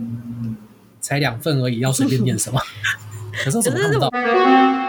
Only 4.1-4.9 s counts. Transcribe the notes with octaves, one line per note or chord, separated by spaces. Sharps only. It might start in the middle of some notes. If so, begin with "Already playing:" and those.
B3
A#3
F#4
C4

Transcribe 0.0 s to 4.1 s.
才两份而已，要随便点什么？可是怎么看不到？